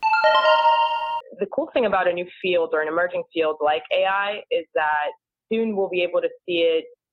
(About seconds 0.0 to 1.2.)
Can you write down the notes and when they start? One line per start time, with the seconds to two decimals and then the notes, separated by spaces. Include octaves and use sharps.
0.03 A5
0.13 F6
0.24 D#5
0.35 C6
0.45 A#5